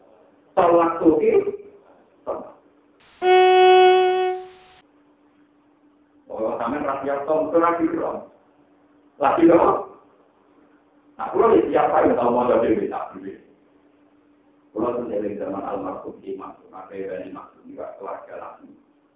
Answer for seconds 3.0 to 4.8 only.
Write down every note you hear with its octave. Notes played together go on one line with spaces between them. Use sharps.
F#4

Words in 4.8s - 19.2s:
Oh, sampai rakyat tom lagi dong. Lagi dong. Kalau di siapa yang tahu mau jadi bisa beli. Kalau sendiri zaman almarhum imam, maka ini maksud juga keluarga lagi.